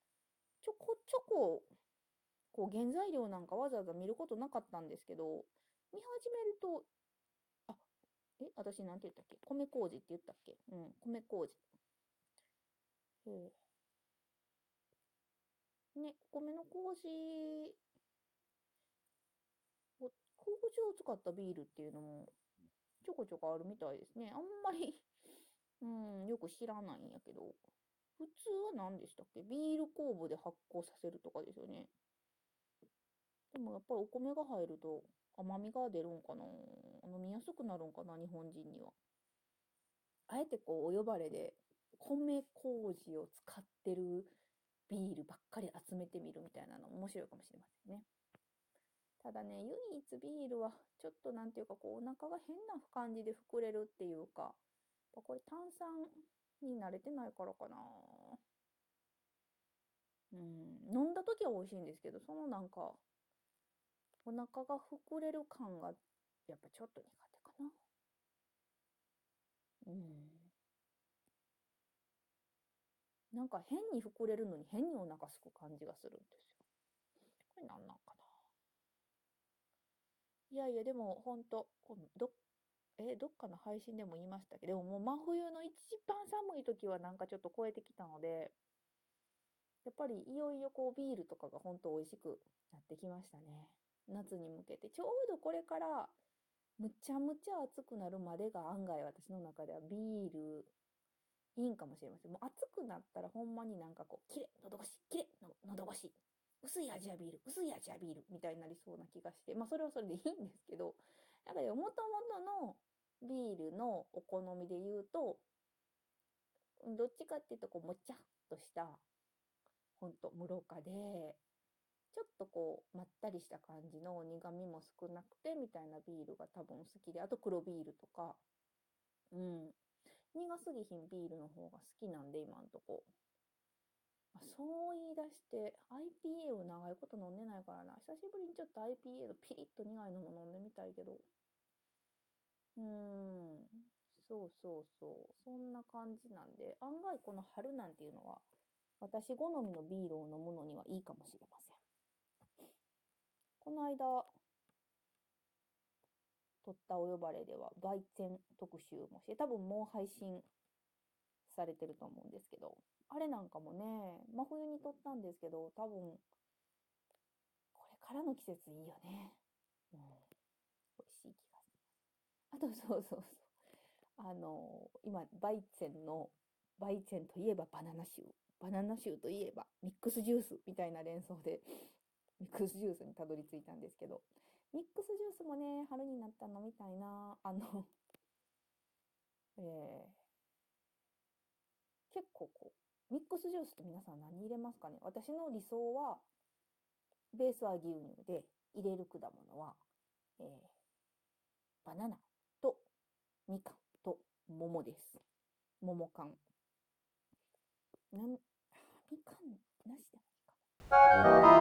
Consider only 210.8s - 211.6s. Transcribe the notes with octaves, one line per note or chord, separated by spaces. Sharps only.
C#5 F#5 G#5 F6
G2 G6
E3 A#3 G4 D#5
E4 F4 E5 A#5 C6 D#6